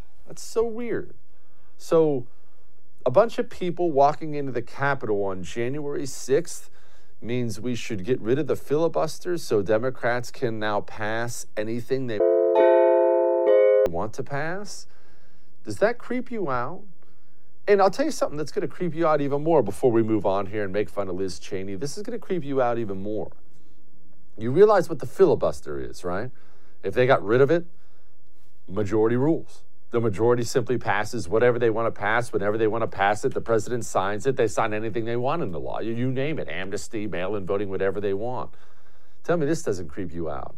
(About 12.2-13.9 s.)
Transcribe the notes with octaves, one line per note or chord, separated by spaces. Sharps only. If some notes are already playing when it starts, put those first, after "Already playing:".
Already playing: F4 A4 C5 E5
F4 G#4 C5 E5 A5
G#4 C5 D#5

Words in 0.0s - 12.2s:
that's so weird. So, a bunch of people walking into the Capitol on January 6th means we should get rid of the filibusters so Democrats can now pass anything they